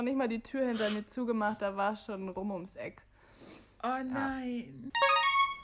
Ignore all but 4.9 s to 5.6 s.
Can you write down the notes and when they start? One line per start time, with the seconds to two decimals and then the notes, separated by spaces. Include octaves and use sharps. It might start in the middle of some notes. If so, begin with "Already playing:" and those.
4.95 A#5
5.02 C#5
5.09 D#6
5.16 A#5
5.23 C#6